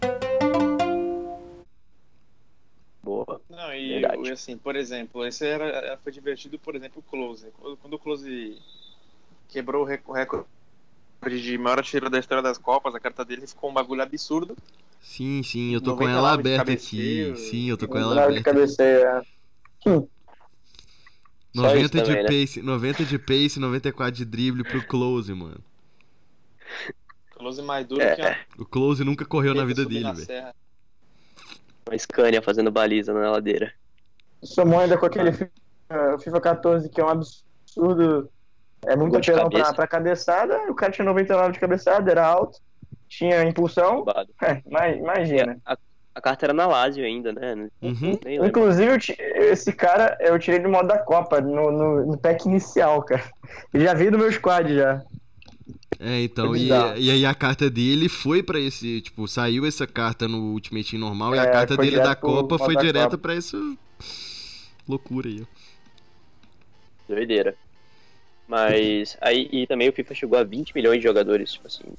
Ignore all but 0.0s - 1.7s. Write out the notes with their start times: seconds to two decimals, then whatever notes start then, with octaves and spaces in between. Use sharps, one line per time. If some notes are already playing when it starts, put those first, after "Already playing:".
0.02 B3
0.22 C4
0.41 D4
0.54 E4
0.60 D4
0.79 F4